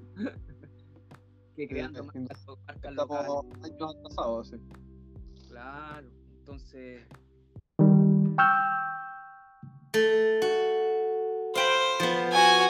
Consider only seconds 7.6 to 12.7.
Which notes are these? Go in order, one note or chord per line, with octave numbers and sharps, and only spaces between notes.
D#3 G3
G5 C#6 E6 F6 G6
A3
F#4
C5 F5 G5 B5
F3 B3
F#4 G#5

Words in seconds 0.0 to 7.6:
que creando marcas, marcas locales. Estamos años atrasados, sí. Claro, entonces